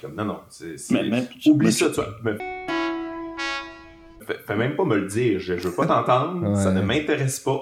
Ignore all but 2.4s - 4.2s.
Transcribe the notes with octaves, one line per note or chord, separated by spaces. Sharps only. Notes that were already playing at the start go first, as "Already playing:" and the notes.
Already playing: F#4
C#4 E4
C#4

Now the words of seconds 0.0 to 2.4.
Comme, non, non, c'est, oublie ça, tu vois,